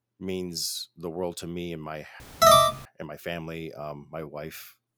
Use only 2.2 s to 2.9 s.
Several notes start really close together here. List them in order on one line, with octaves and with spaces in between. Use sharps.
E5 D#5 D6